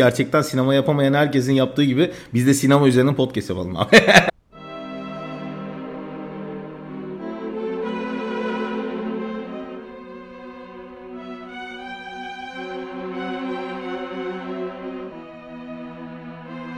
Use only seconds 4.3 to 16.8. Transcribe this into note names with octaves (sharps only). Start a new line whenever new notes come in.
D#3 G3 C4 E5
A4
F#4
F#3 A3 C4 E4
A4
B4
C5
D#5
F#3 B3 C5
E5
F#5
G5
F#3 C4
F#5
G5
F#5
F#5
E5
D#5
E3 B3 D#5
C5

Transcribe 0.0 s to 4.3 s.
Gerçekten sinema yapamayan herkesin yaptığı gibi biz de sinema üzerine podcast yapalım abi.